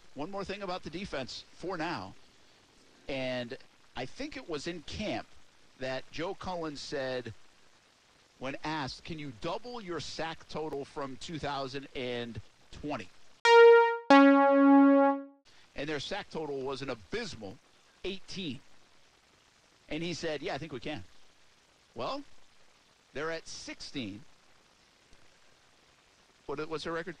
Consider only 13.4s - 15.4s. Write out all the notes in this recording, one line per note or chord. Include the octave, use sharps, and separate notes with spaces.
A#4
C#4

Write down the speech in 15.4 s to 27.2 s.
And their sack total was an abysmal 18. And he said, "Yeah, I think we can." Well, they're at 16. What, what's their record?